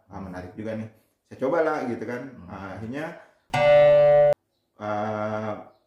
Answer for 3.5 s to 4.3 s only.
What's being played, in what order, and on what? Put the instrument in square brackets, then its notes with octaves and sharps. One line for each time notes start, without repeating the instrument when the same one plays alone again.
[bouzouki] D3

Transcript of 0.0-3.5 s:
Ah, menarik juga nih. Saya cobalah gitu kan. Ah, akhirnya